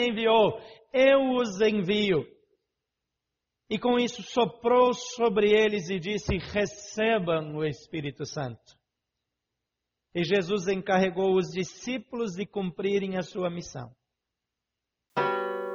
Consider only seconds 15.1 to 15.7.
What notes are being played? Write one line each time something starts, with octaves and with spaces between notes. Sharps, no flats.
G3 B3 F#4 C#5